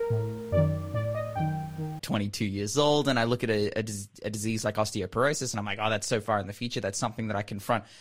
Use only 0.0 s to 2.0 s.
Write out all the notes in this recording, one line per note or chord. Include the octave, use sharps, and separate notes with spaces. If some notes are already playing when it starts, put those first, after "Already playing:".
Already playing: A#4
A2
F#2 D#3 D5
A2 D5
D#5
F#2 D#3 G5
D#3